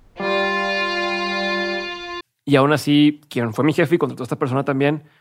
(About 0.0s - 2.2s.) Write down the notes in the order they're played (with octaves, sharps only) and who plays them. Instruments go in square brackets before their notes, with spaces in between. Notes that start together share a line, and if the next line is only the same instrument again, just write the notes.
[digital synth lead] G3 [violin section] F4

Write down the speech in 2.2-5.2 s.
y aún así, quien fue mi jefe y contrató a esta persona también,